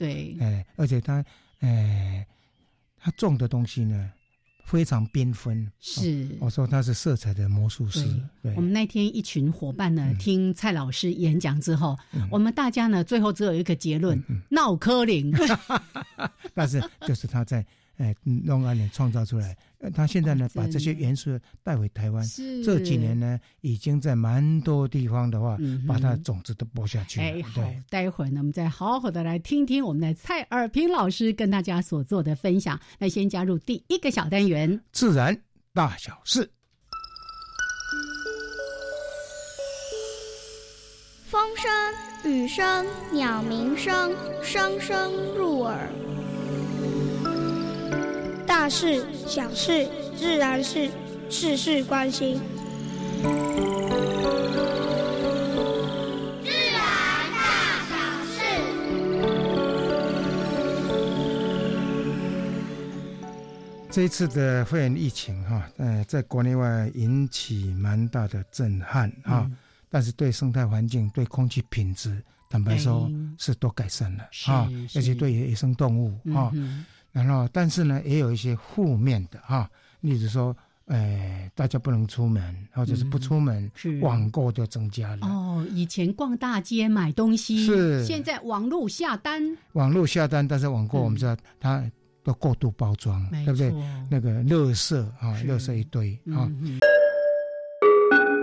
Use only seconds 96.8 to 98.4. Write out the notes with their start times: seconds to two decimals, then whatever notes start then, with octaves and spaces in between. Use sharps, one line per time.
96.82 D5
97.82 G#4
98.11 C#4